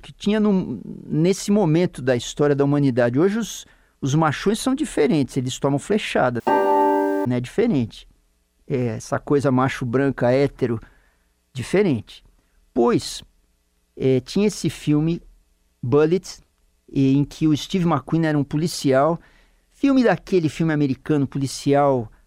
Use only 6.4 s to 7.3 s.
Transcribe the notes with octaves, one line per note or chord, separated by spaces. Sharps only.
D4 G4 A#5